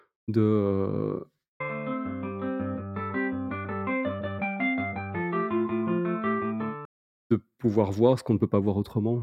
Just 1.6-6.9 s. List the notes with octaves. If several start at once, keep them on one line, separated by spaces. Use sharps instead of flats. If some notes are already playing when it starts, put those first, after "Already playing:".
Already playing: D3 C5
A3
C4
G2
G3
C4
G2
G2
G3 A4
C4 G4
G2
G2 D4
G3 A4
C4 C5
G2 D5
G2 D5
G3 G5
C4 F5
G2 F5
G2 G5
F3 A4
A3 G4
A2 F4
A2 F4
F3 F4
A3
A2 G4
A2
D3 A4